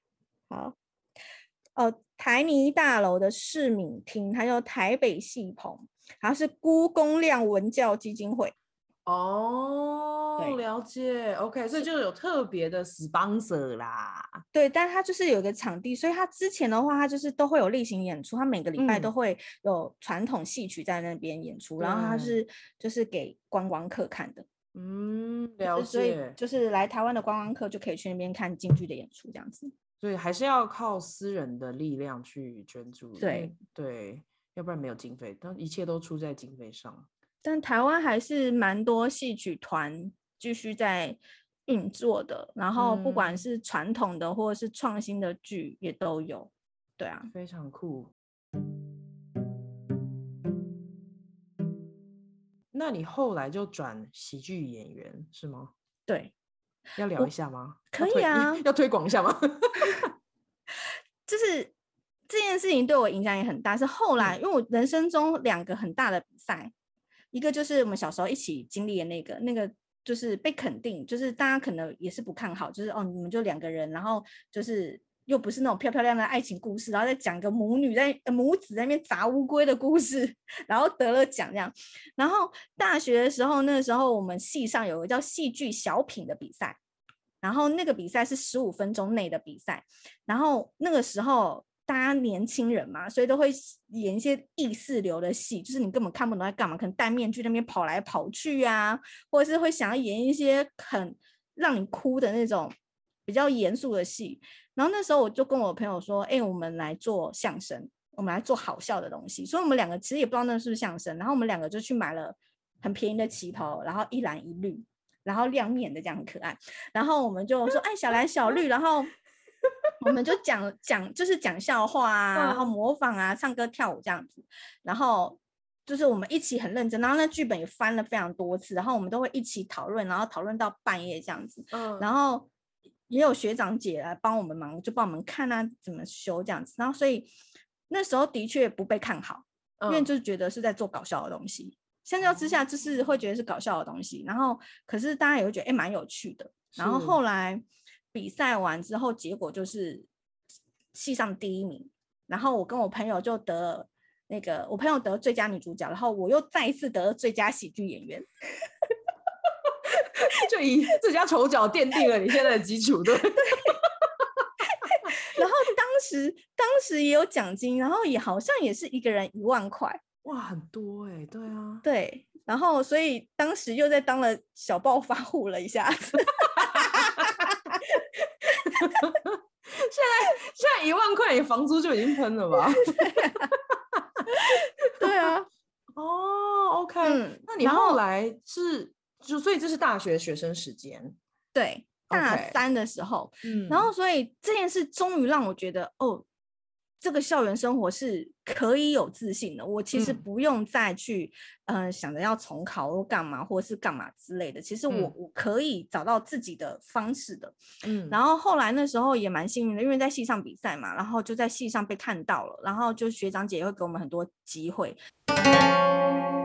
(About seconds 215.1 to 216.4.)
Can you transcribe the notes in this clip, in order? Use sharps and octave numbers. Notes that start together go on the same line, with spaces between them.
D4
G3
C#4
F3
C#4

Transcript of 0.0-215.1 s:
好。哦、呃，台泥大楼的市民厅，它叫台北戏棚，它是辜公亮文教基金会。哦，了解，OK，所以就有特别的 sponsor 啦。对，但他就是有一个场地，所以他之前的话，他就是都会有例行演出，他每个礼拜都会有传统戏曲在那边演出，嗯、然后他是就是给观光客看的。嗯，了解。所以就是来台湾的观光客就可以去那边看京剧的演出，这样子。所以还是要靠私人的力量去捐助。对对，要不然没有经费，但一切都出在经费上。但台湾还是蛮多戏曲团继续在运作的，然后不管是传统的或者是创新的剧也都有，对啊，非常酷。那你后来就转喜剧演员是吗？对，要聊一下吗？可以啊， 要推广一下吗？就是这件事情对我影响也很大。是后来，嗯、因为我人生中两个很大的比赛，一个就是我们小时候一起经历的那个，那个就是被肯定，就是大家可能也是不看好，就是哦，你们就两个人，然后就是。又不是那种漂漂亮的爱情故事，然后再讲个母女在母子在那边砸乌龟的故事，然后得了奖这样。然后大学的时候，那个时候我们系上有个叫戏剧小品的比赛，然后那个比赛是十五分钟内的比赛。然后那个时候大家年轻人嘛，所以都会演一些意识流的戏，就是你根本看不懂在干嘛，可能戴面具那边跑来跑去啊，或者是会想要演一些很让你哭的那种。比较严肃的戏，然后那时候我就跟我朋友说：“哎、我们来做相声，我们来做好笑的东西。”所以，我们两个其实也不知道那是不是相声。然后我们两个就去买了很便宜的旗袍，然后一蓝一绿，然后亮面的这样很可爱。然后我们就说：“哎，小蓝小绿。”然后我们就讲讲，就是讲笑话啊，然后模仿啊，唱歌跳舞这样子。然后就是我们一起很认真，然后那剧本也翻了非常多次，然后我们都会一起讨论，然后讨论到半夜这样子。嗯，然后。也有学长姐来帮我们忙，就帮我们看啊怎么修这样子，然后所以那时候的确不被看好，因为就是觉得是在做搞笑的东西。相较之下，就是会觉得是搞笑的东西，然后可是大家也会觉得哎蛮有趣的。然后后来比赛完之后，结果就是系上第一名，然后我跟我朋友就得了那个，我朋友得最佳女主角，然后我又再一次得了最佳喜剧演员。就以最佳丑角奠定了你现在的基础，对。然后当时当时也有奖金，然后也好像也是一个人一万块，哇，很多哎、欸，对啊，对。然后所以当时又在当了小暴发户了一下子。现在现在一万块，你房租就已经喷了吧？对啊。哦、oh,，OK，、嗯、那你后来是？就所以这是大学学生时间，对，大三的时候，嗯，然后所以这件事终于让我觉得，哦，这个校园生活是可以有自信的。我其实不用再去，嗯、呃，想着要重考或干嘛，或者是干嘛之类的。其实我、嗯、我可以找到自己的方式的，嗯。然后后来那时候也蛮幸运的，因为在系上比赛嘛，然后就在系上被看到了，然后就学长姐也会给我们很多机会，